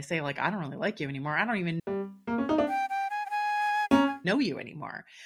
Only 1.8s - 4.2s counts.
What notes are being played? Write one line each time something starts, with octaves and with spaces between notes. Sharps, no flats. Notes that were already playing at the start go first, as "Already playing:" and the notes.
G3
A#3
C#4
D#4
D4
G5
G5
G#5
G5
G#5
C#4 A#5
G#5